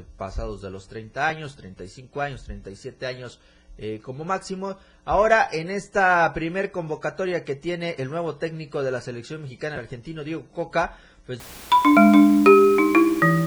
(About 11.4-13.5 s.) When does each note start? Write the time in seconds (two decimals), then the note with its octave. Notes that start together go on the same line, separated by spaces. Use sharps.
11.72 B5
11.85 D4
11.97 G#3
12.14 D4
12.46 G4
12.78 D#4
12.95 E4
13.22 E3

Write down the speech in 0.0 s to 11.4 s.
pasados de los 30 años, 35 años, 37 años como máximo. Ahora, en esta primer convocatoria que tiene el nuevo técnico de la selección mexicana, el argentino Diego Coca, pues